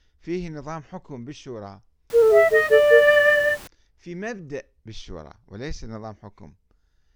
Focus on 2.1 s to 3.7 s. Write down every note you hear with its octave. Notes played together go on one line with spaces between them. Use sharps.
A#4
A4
G#4 E5
A4 D#5
A4 D5
A#4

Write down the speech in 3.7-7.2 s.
في مبدأ بالشورى وليس نظام حكم.